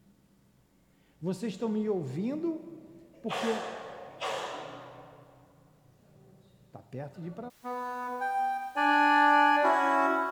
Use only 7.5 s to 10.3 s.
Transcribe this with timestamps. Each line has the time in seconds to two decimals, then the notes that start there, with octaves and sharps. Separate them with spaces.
7.64 B3
8.21 G5
8.76 D4 D5 G#5
9.63 C#4 E4 F#4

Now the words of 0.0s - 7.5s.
Vocês estão me ouvindo porque. Está perto de ir para